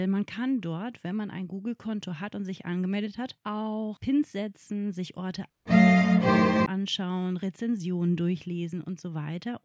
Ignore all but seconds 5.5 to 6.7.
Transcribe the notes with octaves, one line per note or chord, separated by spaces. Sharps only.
F#2 F#3 A3 D#5 F5
F#2 A2 D#3 A3 G4 C5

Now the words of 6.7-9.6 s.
anschauen, Rezensionen durchlesen und so weiter